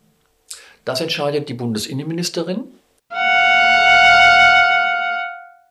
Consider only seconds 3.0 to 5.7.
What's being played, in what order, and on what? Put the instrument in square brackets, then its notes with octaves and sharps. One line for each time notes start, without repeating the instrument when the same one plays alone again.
[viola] F5 F#5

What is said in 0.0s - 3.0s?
das entscheidet die Bundesinnenministerin